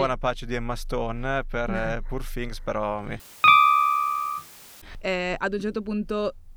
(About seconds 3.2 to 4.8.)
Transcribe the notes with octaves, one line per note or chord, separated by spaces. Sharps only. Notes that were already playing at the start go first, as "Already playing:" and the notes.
D6 D#6